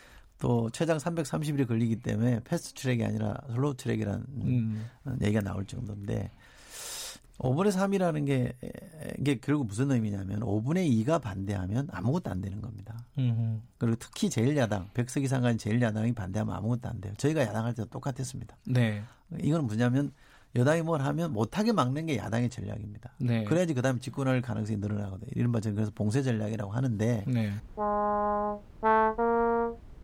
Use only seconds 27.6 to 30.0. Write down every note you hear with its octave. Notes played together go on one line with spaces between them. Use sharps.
G#3
A3
A#3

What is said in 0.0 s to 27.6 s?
또 최장 330일이 걸리기 때문에 fast track이 아니라 slow track이라는 음. 얘기가 나올 정도인데 5분의 3이라는 게 이게 결국 무슨 의미냐면 5분의 2가 반대하면 아무것도 안 되는 겁니다. 음흠. 그리고 특히 제1야당, 백석 이상 간 제1야당이 반대하면 아무것도 안 돼요. 저희가 야당할 때도 똑같았습니다. 네. 이건 뭐냐면 여당이 뭘 하면 못하게 막는 게 야당의 전략입니다. 네. 그래야지 그 다음에 집권할 가능성이 늘어나거든요. 이른바 저는 그래서 봉쇄 전략이라고 하는데 네.